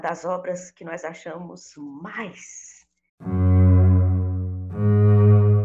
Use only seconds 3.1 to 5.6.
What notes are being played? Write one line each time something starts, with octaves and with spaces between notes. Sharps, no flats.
F#2
G#2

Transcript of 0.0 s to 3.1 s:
das obras que nós achamos mais